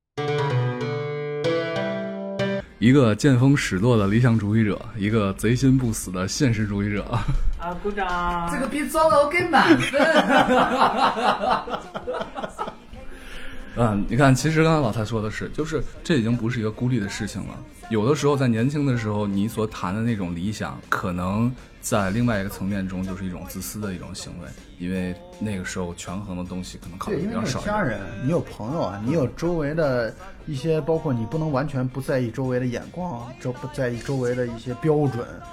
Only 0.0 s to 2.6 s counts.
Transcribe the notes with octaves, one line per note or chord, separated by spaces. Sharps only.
D3
D3
C#3
B2
D3
E3
G3
G3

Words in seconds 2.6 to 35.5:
一个见风使舵的理想主义者，一个贼心不死的现实主义者。啊，鼓掌！这个比糟糕给满分。嗯， 你看，其实刚才老蔡说的是，就是这已经不是一个孤立的事情了。有的时候，在年轻的时候，你所谈的那种理想，可能在另外一个层面中就是一种自私的一种行为，因为那个时候权衡的东西可能考虑对，因为你比较少一点。有家人，你有朋友啊，你有周围的一些，包括你不能完全不在意周围的眼光，这不在意周围的一些标准。